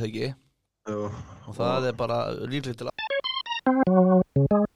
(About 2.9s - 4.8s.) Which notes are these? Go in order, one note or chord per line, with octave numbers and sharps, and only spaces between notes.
A5
C#5
C6
A#5
C4
F#3
C#3
G#3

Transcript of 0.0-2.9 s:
þegar og, og það er bara líklegt til